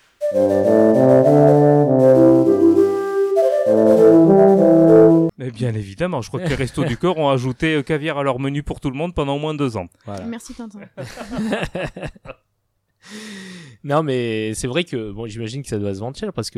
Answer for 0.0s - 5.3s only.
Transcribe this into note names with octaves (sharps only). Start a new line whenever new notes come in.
D5
G2 C5
D5
A2 D5
C3 D5
D5
D3 E5
C5
D5
C3
C5
E4
G2 G4
E4
G4
E5
C5
D5
A2 C5
D5
C5
E3 A4
E4
G3 G4
E5
D5
E3 C5
A4
E4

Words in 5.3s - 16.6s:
mais bien évidemment, je crois que les restos du cœur ont ajouté euh, caviar à leur menu pour tout le monde pendant au moins deux ans. Voilà. Merci Tintin. Non, mais c'est vrai que bon, j'imagine que ça doit se vendre cher parce que